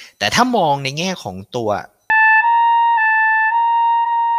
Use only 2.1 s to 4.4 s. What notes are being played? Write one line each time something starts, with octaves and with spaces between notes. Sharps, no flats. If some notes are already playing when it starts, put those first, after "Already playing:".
Already playing: A5
A#5
A5
A#5
A#5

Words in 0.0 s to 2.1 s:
แต่ถ้ามองในแง่ของตัว